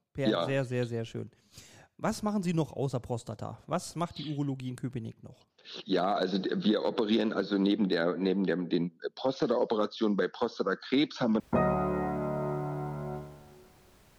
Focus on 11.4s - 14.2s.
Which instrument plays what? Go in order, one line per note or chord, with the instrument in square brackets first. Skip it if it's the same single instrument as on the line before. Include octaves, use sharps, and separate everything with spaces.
[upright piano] D2 D3 F#3 D#5 D#6 A#6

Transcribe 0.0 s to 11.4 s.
Ja. Sehr, sehr, sehr schön. Was machen Sie noch außer Prostata? Was macht die Urologie in Köpenick noch? Ja, also wir operieren also neben der neben der, den Prostata-Operationen bei Prostatakrebs haben wir